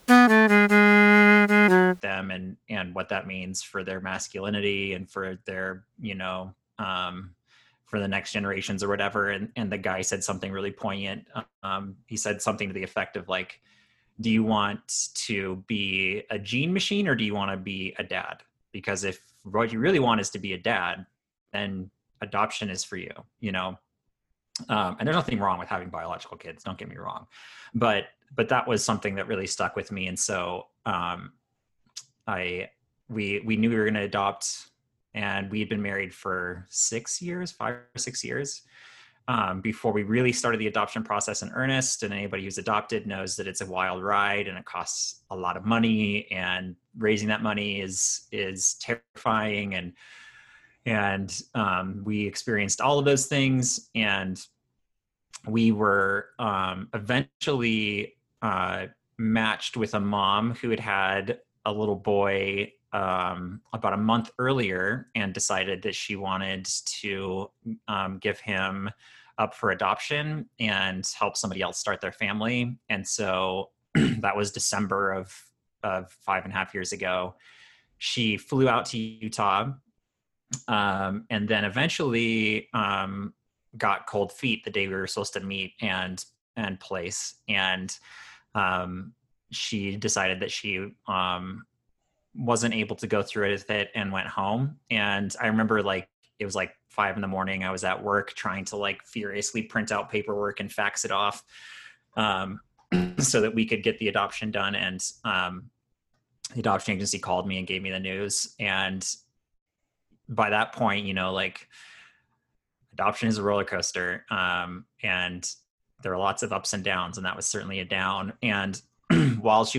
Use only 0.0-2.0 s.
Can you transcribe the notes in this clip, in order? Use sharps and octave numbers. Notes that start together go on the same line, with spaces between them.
B3
A3
G#3
G#3
G#3
F#3